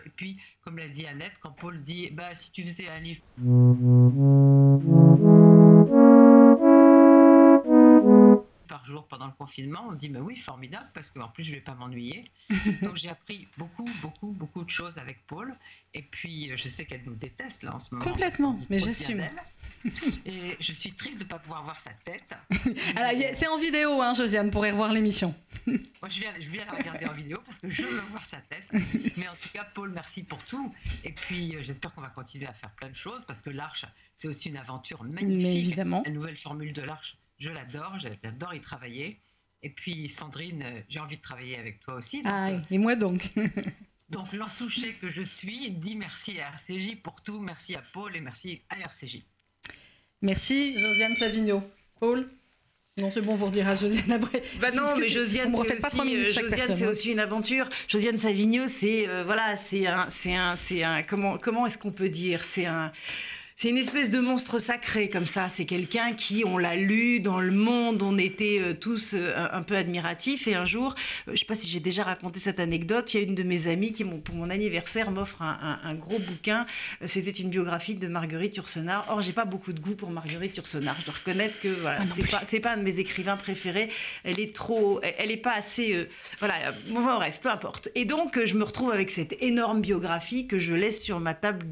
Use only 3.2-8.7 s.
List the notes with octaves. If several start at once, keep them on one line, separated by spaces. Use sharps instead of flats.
B2
B2
C#3
C#3 E3
E3 G#3
A#3 C#4
C#4 E4
B3 D#4
G#3 B3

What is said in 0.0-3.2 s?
Et puis, comme l'a dit Annette, quand Paul dit bah, si tu faisais un livre